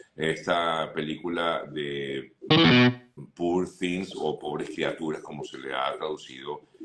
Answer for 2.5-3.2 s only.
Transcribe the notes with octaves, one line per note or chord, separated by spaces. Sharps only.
D#3
E3
E2
B2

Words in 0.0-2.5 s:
Esta película de